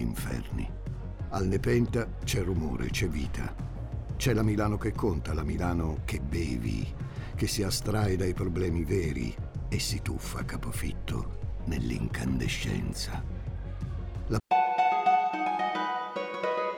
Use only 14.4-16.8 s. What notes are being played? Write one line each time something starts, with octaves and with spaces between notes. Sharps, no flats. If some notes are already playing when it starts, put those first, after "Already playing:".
B4 F#5 A5
F#5 A5
G#4
F#5 A5
D#4 F#5
G#5
D#5 F#5
D#4 B4
B4 C#5
C#5
B4 D#5
G#4